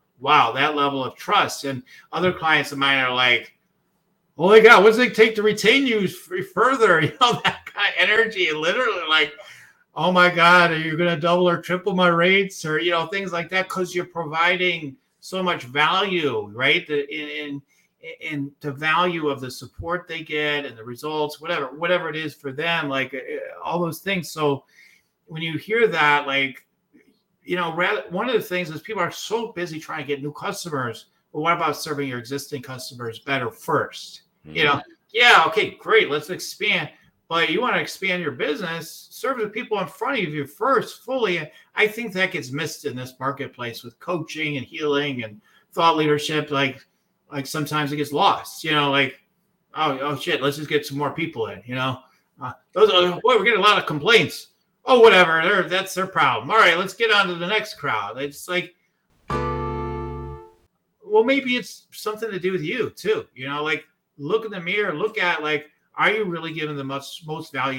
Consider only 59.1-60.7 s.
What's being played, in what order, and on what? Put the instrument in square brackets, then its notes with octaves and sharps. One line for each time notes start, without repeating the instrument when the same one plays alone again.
[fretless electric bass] C#2 [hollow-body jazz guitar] G#3 B3 B4 [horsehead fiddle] F4 A4 [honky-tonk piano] D6